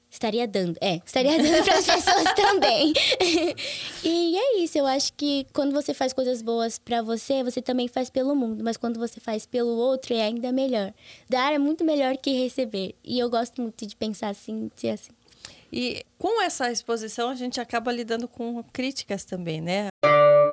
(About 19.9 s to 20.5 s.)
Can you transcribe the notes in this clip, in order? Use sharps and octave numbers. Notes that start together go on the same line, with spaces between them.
D3 D5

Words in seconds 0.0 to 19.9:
Estaria dando, é, estaria dando para as pessoas também. e é isso, eu acho que quando você faz coisas boas para você, você também faz pelo mundo, mas quando você faz pelo outro é ainda melhor. Dar é muito melhor que receber. E eu gosto muito de pensar assim, ser assim. E com essa exposição a gente acaba lidando com críticas também, né?